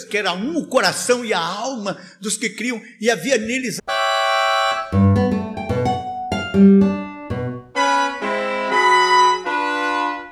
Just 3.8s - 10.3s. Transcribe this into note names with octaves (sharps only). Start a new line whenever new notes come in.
C#5 E5 G5 D6 E6 F#6
G2
B3
A3
G5
B2
F#5
F5
G3
D4
B2
B3 C#4 B4 B5
G#3 C4 E4
F#3 G#4 B5
D4 F4 B4